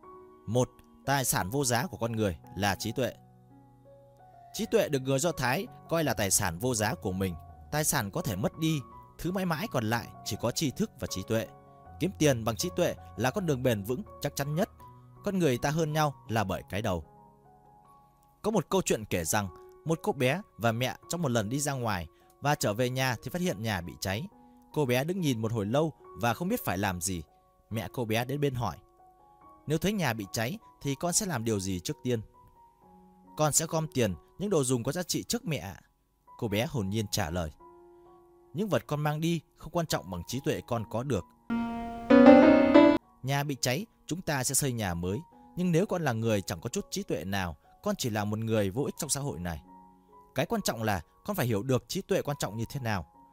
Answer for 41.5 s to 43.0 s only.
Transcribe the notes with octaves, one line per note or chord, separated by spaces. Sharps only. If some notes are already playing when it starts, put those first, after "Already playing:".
Already playing: A#3
B3 C#4
C4 D4
C#4 D#4
D4 E4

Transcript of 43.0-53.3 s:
Nhà bị cháy, chúng ta sẽ xây nhà mới. Nhưng nếu con là người chẳng có chút trí tuệ nào, con chỉ là một người vô ích trong xã hội này. Cái quan trọng là con phải hiểu được trí tuệ quan trọng như thế nào.